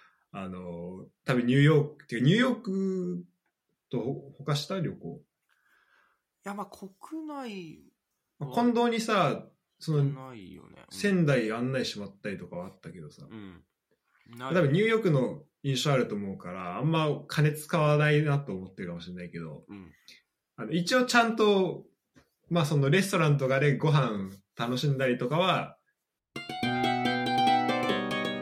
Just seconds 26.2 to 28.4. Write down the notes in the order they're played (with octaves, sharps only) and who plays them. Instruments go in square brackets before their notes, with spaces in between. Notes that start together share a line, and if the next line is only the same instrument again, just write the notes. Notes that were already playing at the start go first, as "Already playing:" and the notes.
[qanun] F5
F#5
[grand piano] B2 [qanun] F5 G5
[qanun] E5 F#5
[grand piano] B3 [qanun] F5 G5
[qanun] F5 G5
G5
[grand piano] D#4 [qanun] E5 F#5
[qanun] C5 D5
D5
[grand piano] G3 [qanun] C#5 D#5
[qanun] C#5 D#5
C#5